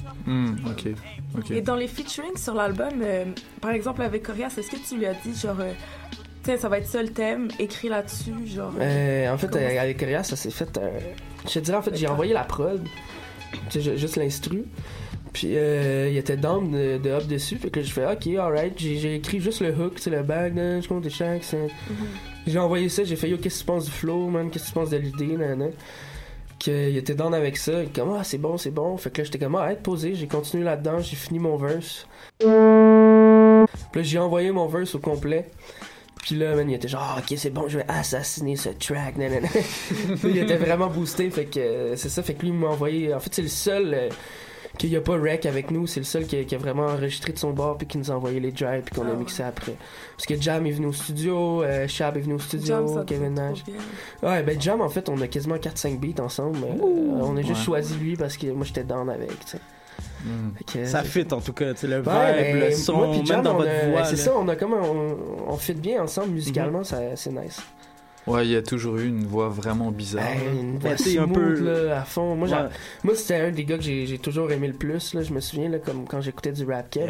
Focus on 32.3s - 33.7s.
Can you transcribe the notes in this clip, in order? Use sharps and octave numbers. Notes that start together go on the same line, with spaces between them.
A3